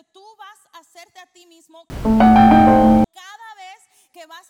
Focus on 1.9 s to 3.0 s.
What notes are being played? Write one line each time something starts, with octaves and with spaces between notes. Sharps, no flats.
A3
A2 F#5
A2 G5
D#4 G5
A3 C5
A2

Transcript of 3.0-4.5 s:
cada vez que vas